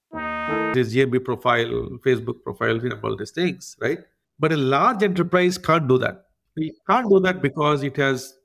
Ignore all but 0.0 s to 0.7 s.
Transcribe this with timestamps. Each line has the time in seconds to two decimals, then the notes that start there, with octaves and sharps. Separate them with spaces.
0.13 D#2 D#4
0.48 D#3 A3 E4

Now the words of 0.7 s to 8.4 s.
his GMB profile, Facebook profile, and all these things, right? But a large enterprise can't do that we can't do that because it has,